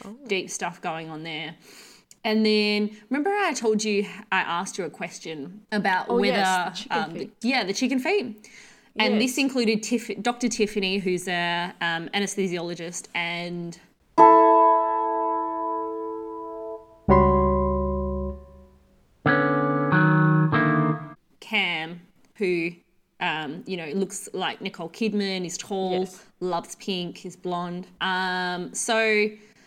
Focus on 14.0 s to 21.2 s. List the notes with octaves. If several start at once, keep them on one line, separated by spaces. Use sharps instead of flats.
E4 A4
C#2 G3 F#4 C#5 B5 C6
D3 B3 C#4
D#3 F#3
D3 D#3 A#3 E4